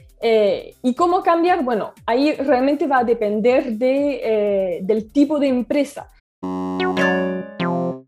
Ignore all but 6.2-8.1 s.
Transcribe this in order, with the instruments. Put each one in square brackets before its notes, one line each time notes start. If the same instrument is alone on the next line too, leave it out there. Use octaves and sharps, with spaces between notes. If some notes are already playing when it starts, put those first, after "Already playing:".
[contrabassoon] F#2
[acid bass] F#4
[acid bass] F#3 [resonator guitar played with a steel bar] G#3 C#5 D5
[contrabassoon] C3 [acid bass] F3